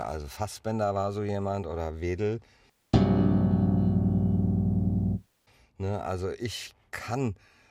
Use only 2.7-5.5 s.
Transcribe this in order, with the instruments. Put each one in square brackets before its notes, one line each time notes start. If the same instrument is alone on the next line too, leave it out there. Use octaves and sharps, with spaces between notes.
[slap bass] A#1 G2 C3 F#3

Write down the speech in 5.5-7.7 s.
Ne? Also ich kann,